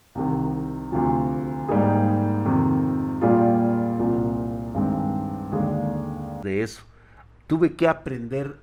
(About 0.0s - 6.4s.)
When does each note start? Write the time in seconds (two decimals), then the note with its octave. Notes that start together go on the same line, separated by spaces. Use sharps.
0.15 C2 C3 D#3
0.92 D2 C3 F3
1.69 G#2 G3 A#3 D#4 G#4
2.45 F2 C3 D#3
3.21 A#2 G3 A#3 F4 G#4
3.99 C2 A#2 F3
4.74 G2 D#3 G#3 C4
5.52 D#2 D3 G#3 D4 G#4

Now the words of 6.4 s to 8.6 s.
de eso. Tuve que aprender